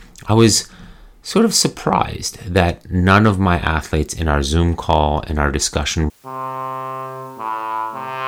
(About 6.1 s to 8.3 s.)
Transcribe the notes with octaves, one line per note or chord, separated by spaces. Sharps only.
C3
A2
C3